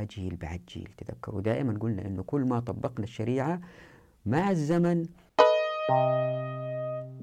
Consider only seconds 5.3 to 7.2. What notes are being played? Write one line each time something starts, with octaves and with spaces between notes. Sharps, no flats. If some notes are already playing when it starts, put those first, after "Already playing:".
A4 B4 D#5
C3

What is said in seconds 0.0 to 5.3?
جيل بعد جيل. تذكروا دائما قلنا أنه كل ما طبقنا الشريعة مع الزمن